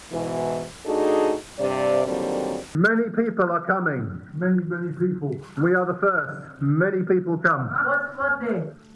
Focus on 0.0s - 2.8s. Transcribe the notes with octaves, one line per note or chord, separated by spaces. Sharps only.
G#2 B2 E3
A2 D4 D#4 F#4 G#4 A4
G2 C3 D5
A#2 D3 D#3 F#3 G3 C4